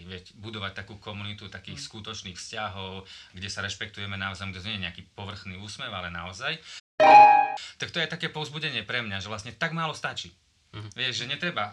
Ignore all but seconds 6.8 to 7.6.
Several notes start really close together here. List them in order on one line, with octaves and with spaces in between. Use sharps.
D#5 G5 A#5 G#5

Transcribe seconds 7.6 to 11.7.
tak to je také povzbudenie pre mňa, že vlastne tak málo stačí. Mm-hmm. Vieš, že netreba